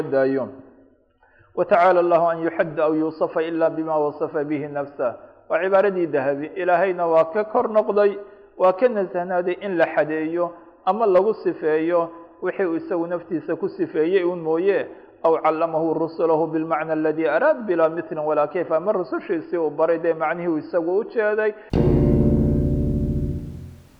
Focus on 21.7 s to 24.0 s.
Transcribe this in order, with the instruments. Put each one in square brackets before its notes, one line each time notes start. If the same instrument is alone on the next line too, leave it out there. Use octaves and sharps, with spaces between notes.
[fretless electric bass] F1 D2 A#2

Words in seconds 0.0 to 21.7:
daayo. Watacaala allahu an yuxadda aw yuusafa ila bima wasafa bihi nafsa. Waa cibaaradii dahabi. Ilaahayna waa ka kor noqday waa ka nasahnaaday in la xadeeyo ama lagu sifeeyo wixii uu isagu naftiisa ku sifeeyey un mooye aw callamahu rusulahu bilmacna aladi araad bilaa milin walaa kayf ama rusushiisii uu baray dee macnihii uu isagu u jeeday